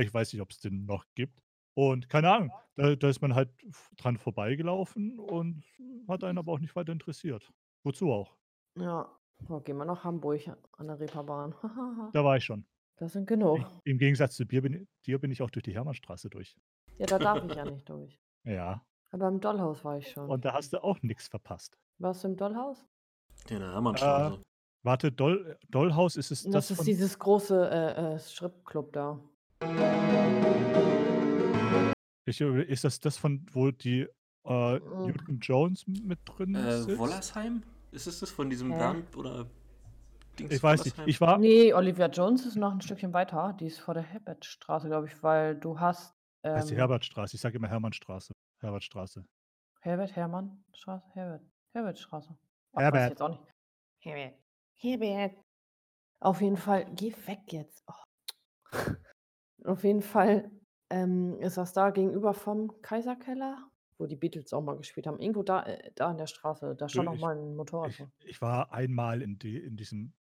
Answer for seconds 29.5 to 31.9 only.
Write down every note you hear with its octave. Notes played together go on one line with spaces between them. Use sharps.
E3
G#3 B3 D#4
E3
G#3 B3 D#4
B2
F#3 A#3 D#4 G4
B2
F#3 A#3 D#4 G4
D3
F#3 A#3
D3
F#3 A#3
A2
F#3 A#3 C#4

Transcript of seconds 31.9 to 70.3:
Ich ist das das von wo die, äh, Mhm. Newton Jones mit drin Äh, sitzt? Wollersheim? Ist es das von diesem Hä? Bernd oder Dings Ich weiß nicht. Ich war Ne, Olivia Jones ist noch 'n Stückchen weiter. Die ist vor der Herbertstraße, glaube ich, weil du hast, heißt die ähm Herbertstraße. Ich sage immer Hermannstraße. Herbertstraße. Herbert Hermannstraße? Herbert Herbertstraße. Ach, weiß ich Herbert. jetzt auch nicht. Herbert. Herbert. Auf jeden Fall geh weg jetzt. Oh. Auf jeden Fall, ähm, ist das da gegenüber vom Kaiserkeller, wo die Beatles auch mal gespielt haben. Irgendwo da äh, da an der Straße. Da stand auch ich mal 'n Motorrad ich ich war einmal in die in diesem,